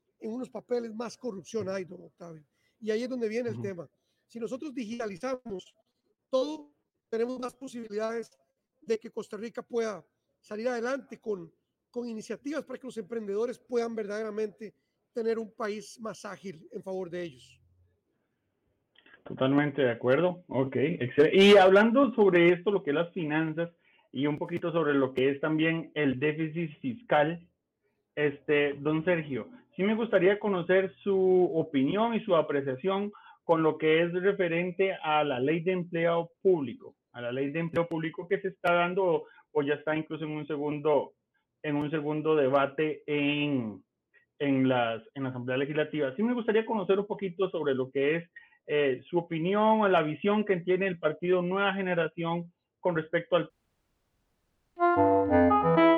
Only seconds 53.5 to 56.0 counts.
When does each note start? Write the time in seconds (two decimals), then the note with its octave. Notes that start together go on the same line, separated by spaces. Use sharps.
54.79 F4
54.97 G2
55.28 F2
55.50 G#4
55.63 E3
55.76 E4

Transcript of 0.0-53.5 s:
en unos papeles, más corrupción hay, don Octavio. Y ahí es donde viene el tema. Si nosotros digitalizamos todo, tenemos más posibilidades de que Costa Rica pueda salir adelante con con iniciativas para que los emprendedores puedan verdaderamente tener un país más ágil en favor de ellos. Totalmente de acuerdo. Ok, excelente. Y hablando sobre esto, lo que es las finanzas y un poquito sobre lo que es también el déficit fiscal, este, don Sergio, sí me gustaría conocer su opinión y su apreciación con lo que es referente a la ley de empleo público, a la ley de empleo público que se está dando o ya está incluso en un segundo en un segundo debate en, en, las, en la Asamblea Legislativa. Sí me gustaría conocer un poquito sobre lo que es eh, su opinión o la visión que tiene el partido Nueva Generación con respecto al